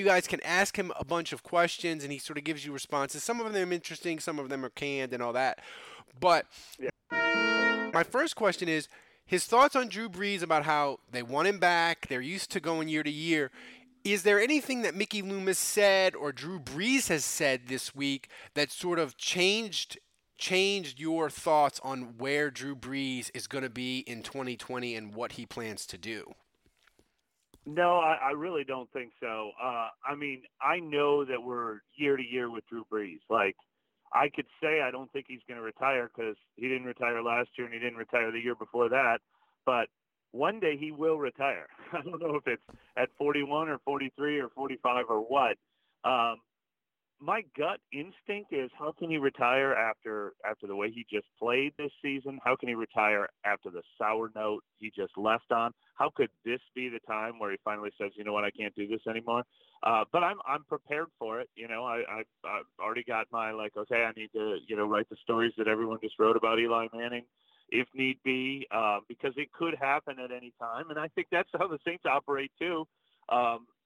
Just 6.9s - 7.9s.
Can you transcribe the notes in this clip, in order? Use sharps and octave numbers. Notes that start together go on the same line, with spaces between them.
E4 A#4
A3
C4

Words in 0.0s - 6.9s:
guys can ask him a bunch of questions and he sort of gives you responses. Some of them are interesting, some of them are canned and all that. But yeah.